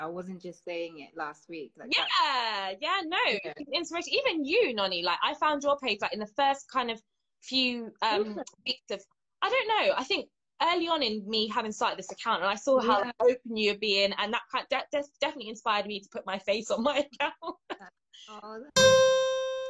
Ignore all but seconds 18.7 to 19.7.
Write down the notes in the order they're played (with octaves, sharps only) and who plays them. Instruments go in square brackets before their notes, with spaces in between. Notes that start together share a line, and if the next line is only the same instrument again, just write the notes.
[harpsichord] C5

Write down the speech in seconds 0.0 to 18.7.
I wasn't just saying it last week. Like yeah, yeah, no, yeah. inspiration. Even you, Nonny, like I found your page like in the first kind of few um, weeks of. I don't know. I think early on in me having started this account, and I saw how yeah. open you were being, and that kind that, that definitely inspired me to put my face on my account. oh,